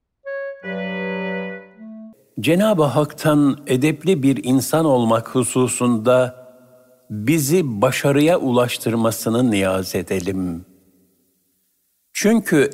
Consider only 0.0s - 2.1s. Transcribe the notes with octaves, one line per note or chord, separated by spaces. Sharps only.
C#5
G2 F#3 B4
A3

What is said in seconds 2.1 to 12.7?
Cenab-ı Hak'tan edepli bir insan olmak hususunda bizi başarıya ulaştırmasını niyaz edelim. Çünkü